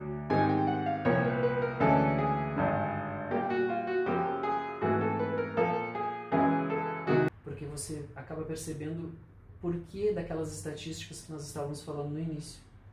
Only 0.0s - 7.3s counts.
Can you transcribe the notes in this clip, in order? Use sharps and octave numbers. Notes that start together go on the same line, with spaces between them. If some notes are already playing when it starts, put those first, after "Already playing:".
Already playing: D2 F#3 D4
G#2 D#3 G3 C4 D#4 G#5
G5
F#5
F5
C2 A#2 F3 A#3 C#5
B4
B4
A#4
D2 C#3 E3 G#3 C#4 A4
G#4
G#1 G2 D3
A#2 G3 A#3 G4
F#4
F4
F#4
F#2 C#3 F3 A#3 G4
G#4
G#2 E3 A3 C4 F#4
A4
B4
A#4
A#2 F3 A#3 A4
G#4
F#2 C#3 E3 G#3 G#4
A4
C3 D#3 G#3 F#4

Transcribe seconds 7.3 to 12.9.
porque você acaba percebendo porquê daquelas estatísticas que nós estávamos falando no início.